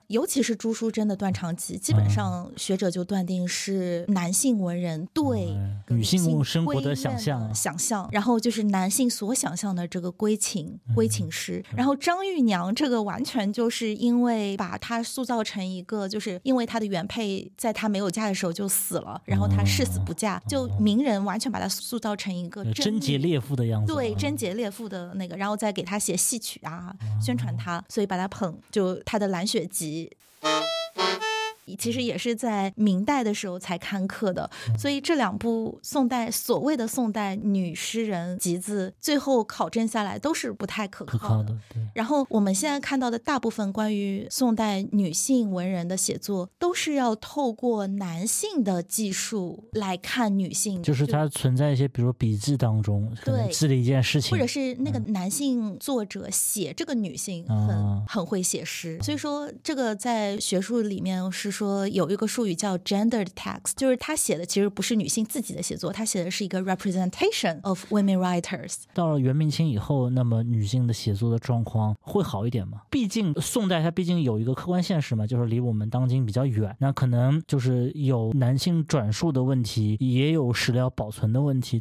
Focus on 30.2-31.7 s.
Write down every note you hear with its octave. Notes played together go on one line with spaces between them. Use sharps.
D#3 A4 D#5
E5
F#3 G3 A3
A4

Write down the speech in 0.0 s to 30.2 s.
尤其是朱淑珍的断肠集，基本上学者就断定是男性文人对女性生活的想象，想象，然后就是男性所想象的这个归情归情诗。然后张玉娘这个完全就是因为把她塑造成一个，就是因为她的原配在她没有嫁的时候就死了，然后她誓死不嫁，就名人完全把她塑造成一个贞洁烈妇的样子，对贞洁烈妇的那个，然后再给他写戏曲啊，宣传他，所以把他捧就他的蓝雪集。